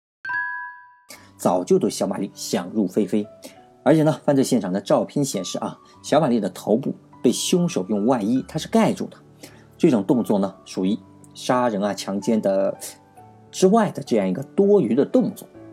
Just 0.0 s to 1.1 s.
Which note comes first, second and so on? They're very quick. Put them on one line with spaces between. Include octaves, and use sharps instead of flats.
G6 B5 G#6